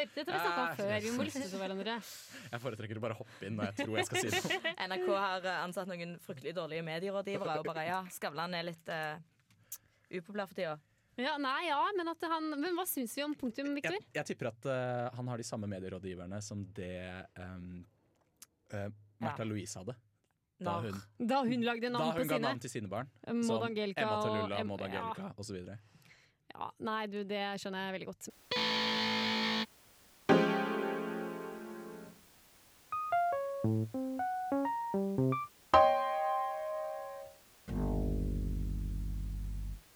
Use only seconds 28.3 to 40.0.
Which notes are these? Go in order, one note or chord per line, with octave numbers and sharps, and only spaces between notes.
A3 B4
F3 G#3 A3 C#4 G4
D#6
F5
C#5
A2
C4
F#5
C#4
A#5
G3
C3
D6
C#5 D#5 G5 C6
G1 D#2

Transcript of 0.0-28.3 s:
Dette har vi snakka om før. Vi må lytte til hverandre. Jeg foretrekker å bare hoppe inn når jeg tror jeg skal si noe. NRK har eh, ansatt noen fryktelig dårlige medierådgivere og bare ja, Skavlan er litt uh, upopulær for tida. Ja, nei, ja, men, at han, men hva syns vi om punktum, Viktor? Jeg, jeg tipper at uh, han har de samme medierådgiverne som det um, uh, Märtha Louise hadde. Da hun, Da hun lagde da navn på hun ga sine. navn til sine barn. Maud Som Angelica Emma og Tallulah, Maud ja. Angelica osv. Ja, nei, du, det skjønner jeg veldig godt.